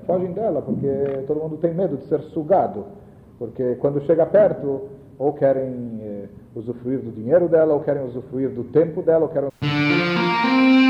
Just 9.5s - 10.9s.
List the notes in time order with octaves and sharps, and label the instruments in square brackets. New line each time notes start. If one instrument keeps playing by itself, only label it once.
[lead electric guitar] D3
F3
A#3
C4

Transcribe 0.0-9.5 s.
Fogem dela porque todo mundo tem medo de ser sugado. Porque quando chega perto, ou querem eh, usufruir do dinheiro dela, ou querem usufruir do tempo dela, ou querem